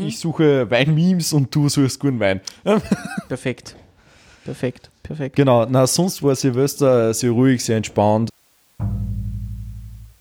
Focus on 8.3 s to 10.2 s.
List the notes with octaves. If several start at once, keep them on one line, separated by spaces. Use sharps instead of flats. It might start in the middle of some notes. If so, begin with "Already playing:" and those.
A1 G2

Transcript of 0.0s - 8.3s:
Ich suche Wein-Memes und du suchst guten Wein. Perfekt. Perfekt. Perfekt. Genau, na, sonst war Silvester sehr ruhig, sehr entspannt.